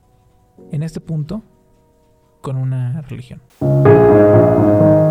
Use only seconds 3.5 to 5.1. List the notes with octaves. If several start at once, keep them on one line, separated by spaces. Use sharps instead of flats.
C#2
A#1 G#4
G#2
A#1
G#2
D#3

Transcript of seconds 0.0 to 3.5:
en este punto con una religión.